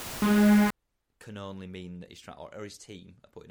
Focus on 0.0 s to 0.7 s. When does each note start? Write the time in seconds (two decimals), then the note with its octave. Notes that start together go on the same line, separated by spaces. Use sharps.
0.22 G#3